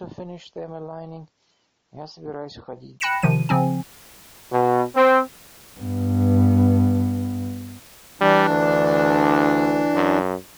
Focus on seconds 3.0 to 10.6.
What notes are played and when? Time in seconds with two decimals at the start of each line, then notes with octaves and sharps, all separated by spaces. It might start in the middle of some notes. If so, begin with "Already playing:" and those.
3.01 G5 B5 F#6 A#6 C#7 E7
3.22 C3 D#3 F3 D#7
3.49 C#3 F3 C4 G#5
4.52 B2
4.96 C4
5.79 G2 B3
8.21 E3 G3 D4
8.50 D2
9.95 F#2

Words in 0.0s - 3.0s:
to finish their maligning, я собираюсь уходить